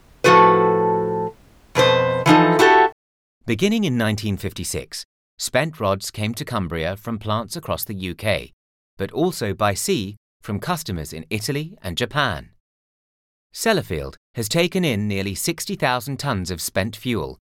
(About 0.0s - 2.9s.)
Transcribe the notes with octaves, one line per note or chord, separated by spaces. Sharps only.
A2 F3 F#4 A4 B4
F2 B2 B4 C5
E3 F3 D#4 A4
E4 F#4 G4 A4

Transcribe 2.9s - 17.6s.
Beginning in 1956, spent rods came to Cumbria from plants across the UK, but also by sea from customers in Italy and Japan. Sellafield has taken in nearly 60,000 tons of spent fuel,